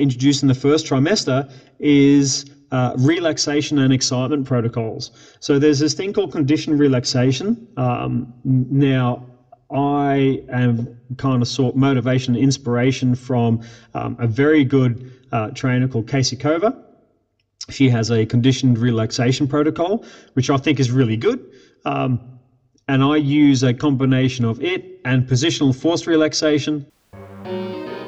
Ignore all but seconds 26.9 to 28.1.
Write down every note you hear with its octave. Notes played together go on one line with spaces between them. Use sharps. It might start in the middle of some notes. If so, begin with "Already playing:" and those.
G2 C#5
A2 F#3 G3 A3
D#4 C5
B1 D#3 G3 G#3 B3